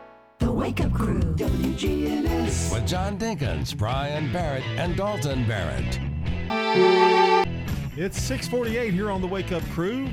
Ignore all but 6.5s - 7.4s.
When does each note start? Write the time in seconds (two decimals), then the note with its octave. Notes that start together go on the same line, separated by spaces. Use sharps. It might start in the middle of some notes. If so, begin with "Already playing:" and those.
Already playing: A3 G4 A4
6.75 F#3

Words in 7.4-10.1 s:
It's 648 here on the Wake Up Crew.